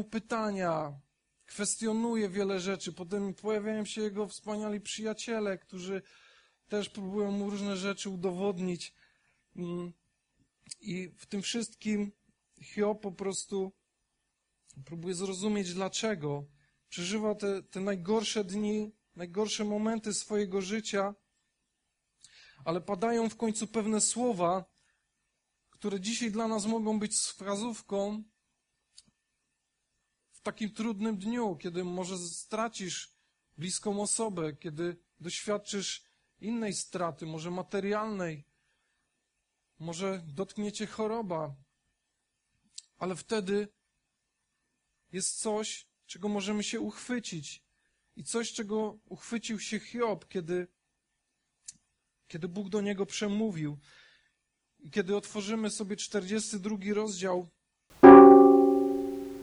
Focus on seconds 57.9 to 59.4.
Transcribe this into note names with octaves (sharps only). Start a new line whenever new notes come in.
C#4 F#4 G4 C5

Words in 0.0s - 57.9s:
pytania, kwestionuje wiele rzeczy. Potem pojawiają się jego wspaniali przyjaciele, którzy też próbują mu różne rzeczy udowodnić. Mm, I w tym wszystkim Hiob po prostu próbuje zrozumieć dlaczego przeżywa te, te najgorsze dni, najgorsze momenty swojego życia, ale padają w końcu pewne słowa, które dzisiaj dla nas mogą być wskazówką w takim trudnym dniu, kiedy może stracisz bliską osobę, kiedy doświadczysz innej straty, może materialnej, może dotkniecie choroba, ale wtedy jest coś, czego możemy się uchwycić. I coś, czego uchwycił się Hiob, kiedy, kiedy Bóg do niego przemówił. I kiedy otworzymy sobie 42 rozdział